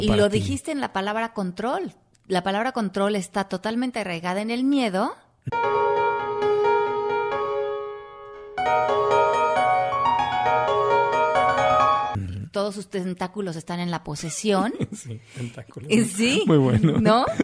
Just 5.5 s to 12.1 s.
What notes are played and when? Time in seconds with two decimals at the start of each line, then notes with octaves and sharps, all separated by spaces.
5.52 A#4
5.63 G#4 C#5
5.74 A#4
5.96 A#4
6.19 G#4
6.42 G#4
6.64 A#4
6.86 G#4
7.09 A#4
7.31 G#4 C#5
8.58 F#5
8.66 A#4 D#5
8.88 G#4 C#5
9.11 A#4 D#5
9.33 A#4 D#5
9.56 C#5 F#5
9.92 C#6
10.05 A#5
10.19 G#5
10.32 F#5
10.46 A#4 D#5
10.68 G#4 C#5
10.90 A#4
11.12 A#4 D#5
11.35 C#5 F#5
11.49 F#5
11.58 D#5 G#5
11.70 D#6
11.80 G#5 C#6